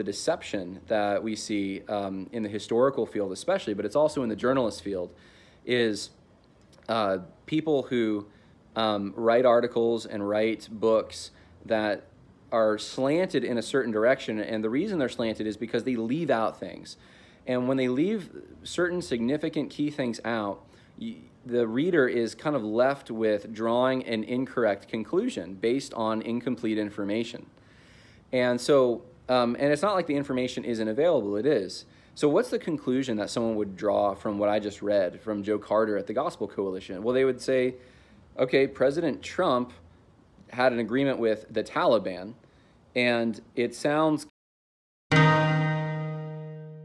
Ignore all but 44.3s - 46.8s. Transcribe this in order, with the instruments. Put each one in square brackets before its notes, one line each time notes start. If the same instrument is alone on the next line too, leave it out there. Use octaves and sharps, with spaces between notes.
[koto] D#3 D#4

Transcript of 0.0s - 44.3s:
deception that we see um, in the historical field, especially, but it's also in the journalist field, is uh, people who um, write articles and write books that are slanted in a certain direction. And the reason they're slanted is because they leave out things. And when they leave certain significant key things out, the reader is kind of left with drawing an incorrect conclusion based on incomplete information. And so, um, and it's not like the information isn't available, it is. So, what's the conclusion that someone would draw from what I just read from Joe Carter at the Gospel Coalition? Well, they would say, okay, President Trump had an agreement with the Taliban, and it sounds,